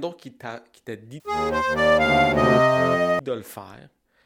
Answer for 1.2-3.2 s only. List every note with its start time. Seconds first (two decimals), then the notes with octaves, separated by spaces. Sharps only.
1.27 D#2 G#4
1.52 C5
1.64 D#2
1.76 D5
1.99 D2 F5
2.36 C3 D#5
2.72 F2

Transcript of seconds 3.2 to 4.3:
de le faire,